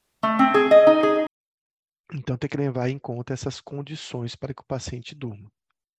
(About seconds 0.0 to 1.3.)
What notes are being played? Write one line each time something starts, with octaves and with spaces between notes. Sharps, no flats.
A3
C4
G#4
D#5
D#4
G#4